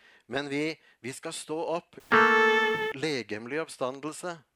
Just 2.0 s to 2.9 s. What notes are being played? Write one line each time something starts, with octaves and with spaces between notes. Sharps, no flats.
A3 A#3 A4